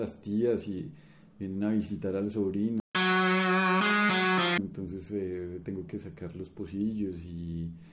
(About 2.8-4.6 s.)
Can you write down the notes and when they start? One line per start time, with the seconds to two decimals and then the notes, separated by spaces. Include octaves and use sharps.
2.95 F#3
3.81 G#3
4.10 F#3
4.38 F3